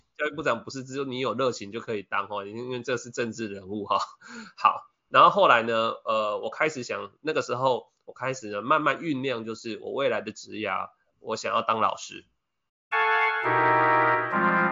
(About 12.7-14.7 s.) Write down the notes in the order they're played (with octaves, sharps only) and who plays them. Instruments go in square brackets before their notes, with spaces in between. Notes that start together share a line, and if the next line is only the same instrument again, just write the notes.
[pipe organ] A4 F5 F#5 G#5 A5 C#6
B2 D#4 E4 G4 A#4
F3 G3 G#3 C4 F4